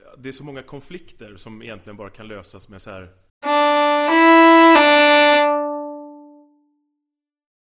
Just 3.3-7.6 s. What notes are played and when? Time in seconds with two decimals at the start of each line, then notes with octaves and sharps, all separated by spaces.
3.45 D4
4.10 E4
4.75 D4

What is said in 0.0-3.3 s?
det är så många konflikter som egentligen bara kan lösas med så här,